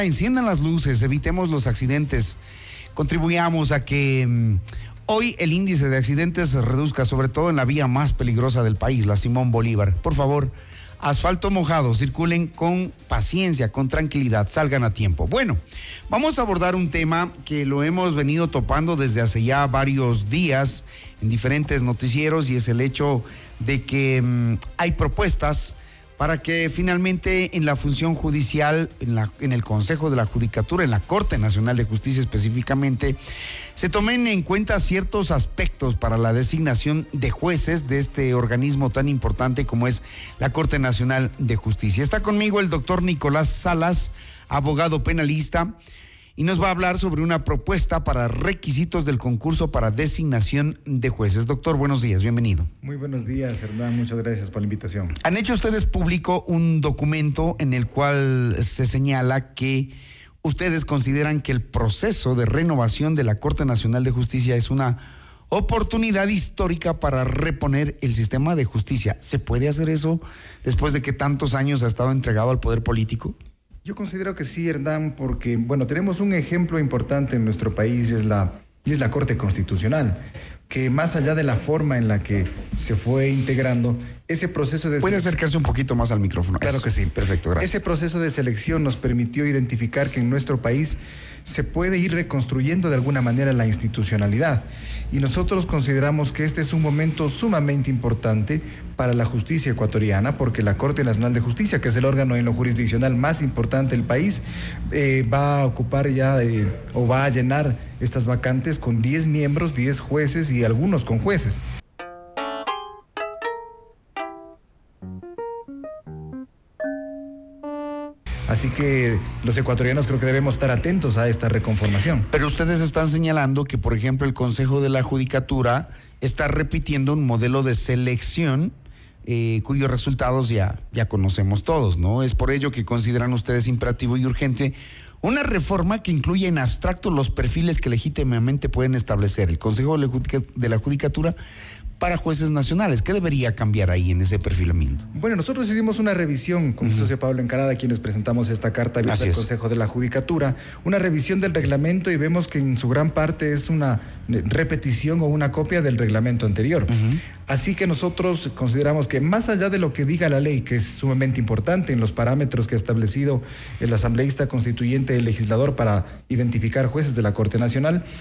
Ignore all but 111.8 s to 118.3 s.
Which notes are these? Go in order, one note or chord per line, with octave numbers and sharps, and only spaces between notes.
F3
D3 A3 C#4
G4 G#4 C6
G#4 E5
A4 A#4
E4 G4
F#2
F4
A#4
C#4
D#5
D#2
C4
C#4 D#5
D4